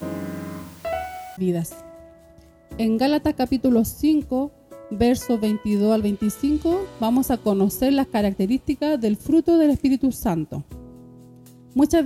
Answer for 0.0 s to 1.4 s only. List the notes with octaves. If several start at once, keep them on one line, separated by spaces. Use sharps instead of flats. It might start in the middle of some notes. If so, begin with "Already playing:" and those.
Already playing: F#2 E3 G#3 C4 D#4
E5
F#5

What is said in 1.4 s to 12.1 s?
vidas. En Gálatas capítulo 5, versos 22 al 25, vamos a conocer las características del fruto del Espíritu Santo. Muchas